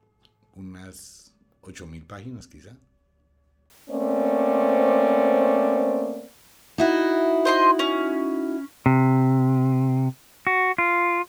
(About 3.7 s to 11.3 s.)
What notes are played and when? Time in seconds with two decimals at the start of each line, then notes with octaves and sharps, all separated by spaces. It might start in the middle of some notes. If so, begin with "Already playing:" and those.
3.90 A3 A#3 C4 C#4 C5 D5
6.78 D#4 E4 F#4
7.45 C5 D#5 C6
7.79 C#4
8.86 C3
10.47 F#4
10.78 F4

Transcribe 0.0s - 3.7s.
unas 8.000 páginas quizá,